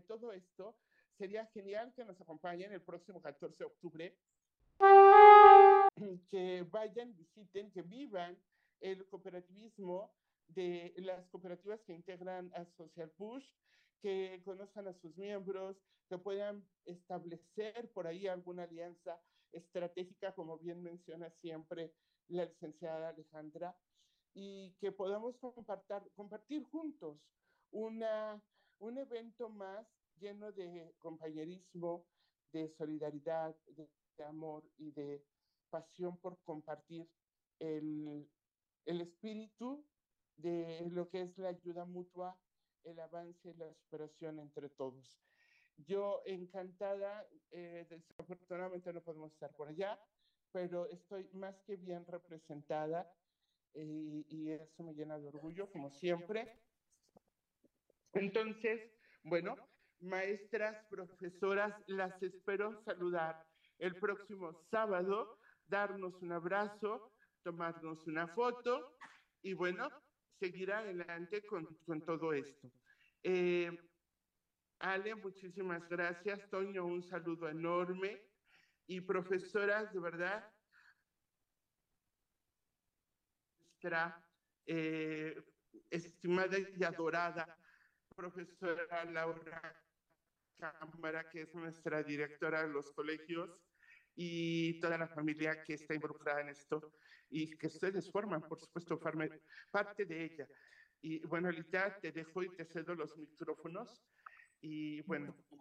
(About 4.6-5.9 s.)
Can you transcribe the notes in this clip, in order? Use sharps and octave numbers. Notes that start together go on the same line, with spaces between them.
G4
G#4
G4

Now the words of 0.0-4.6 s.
todo esto, sería genial que nos acompañen el próximo 14 de octubre,